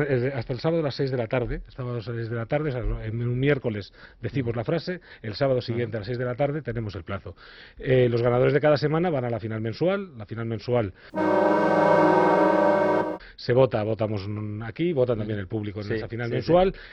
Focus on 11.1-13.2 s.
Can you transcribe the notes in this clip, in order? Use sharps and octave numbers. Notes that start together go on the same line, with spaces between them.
G#2 E3 F#3 G3 D#4